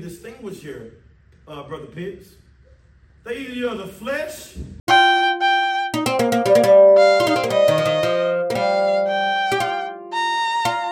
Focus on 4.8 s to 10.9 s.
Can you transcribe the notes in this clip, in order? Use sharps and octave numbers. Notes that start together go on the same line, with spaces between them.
F4 G5
G5
D#4
C4
A#3
A#3
G3
A#3
G3
F5
F4
D#4
C4
A#3
G3 D#5
D#3
F3
D#3
F3
A#3
G3 F5
G5
G4
F4
A#5
F4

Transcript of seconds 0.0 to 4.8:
a distinguish here, uh, Brother Pitts. They either you're the flesh